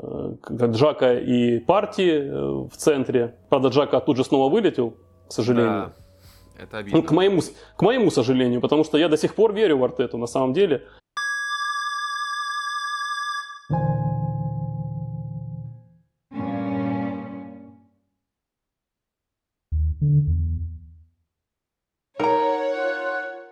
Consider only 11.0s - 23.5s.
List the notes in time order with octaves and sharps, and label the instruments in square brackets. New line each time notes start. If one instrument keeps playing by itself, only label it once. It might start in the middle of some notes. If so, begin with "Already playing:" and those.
[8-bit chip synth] D6 G#6
[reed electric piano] D#2 A#2 D3 E3 C5 G#5
[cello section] G2 A#2 C#4
[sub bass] D#2
D3
E2
[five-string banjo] D#4 A#5 [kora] A#4 [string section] C#5 F#5
[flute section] F4 F#6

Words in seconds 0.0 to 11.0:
А, Джака и партии э, в центре. Правда, Джака тут же снова вылетел, к сожалению. Да. Это обидно. Ну, к, моему, к моему сожалению, потому что я до сих пор верю в Артету на самом деле.